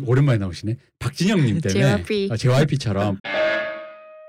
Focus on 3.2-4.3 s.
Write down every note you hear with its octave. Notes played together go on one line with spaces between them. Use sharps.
G2
A2 D#5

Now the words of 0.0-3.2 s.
오랜만에 나오시네 박진영님 때문에 JYP. 어, JYP처럼